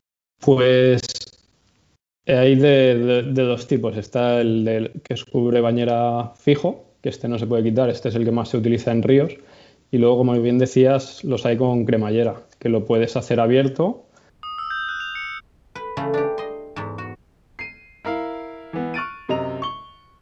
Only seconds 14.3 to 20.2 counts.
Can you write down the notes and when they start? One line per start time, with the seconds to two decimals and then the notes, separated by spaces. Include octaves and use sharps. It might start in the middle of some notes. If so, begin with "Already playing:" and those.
14.43 D#6
14.58 E6
14.70 G6
14.89 F#6
15.00 F7
15.15 C#7
15.75 B4
15.97 C#3 E3 A3
16.14 D4 G4
16.38 D#5 C6
16.76 E2 G#2
16.98 F#4
17.59 C7 D#7
18.05 E4 A#4 F5
18.73 E3 B3
18.94 C#6 F6 F#6 A6 D7 D#7
19.28 F#2 C3 D#5 A#5 F7
19.62 C#6 G7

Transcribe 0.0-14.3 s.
Pues hay de, dos tipos. Está el que es cubre bañera fijo, que este no se puede quitar, este es el que más se utiliza en ríos. Y luego, como bien decías, los hay con cremallera, que lo puedes hacer abierto